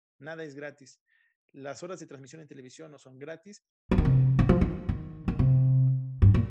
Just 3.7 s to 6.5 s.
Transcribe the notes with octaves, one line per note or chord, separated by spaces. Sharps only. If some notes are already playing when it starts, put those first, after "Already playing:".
F3
D#3
C3
D#3
F3
D#3
D#3
D#3
C3
G2
A#2